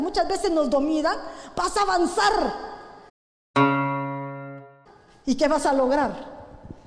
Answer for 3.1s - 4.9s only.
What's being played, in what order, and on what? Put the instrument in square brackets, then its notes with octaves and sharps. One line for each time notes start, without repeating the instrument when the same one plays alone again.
[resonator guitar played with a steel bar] C#3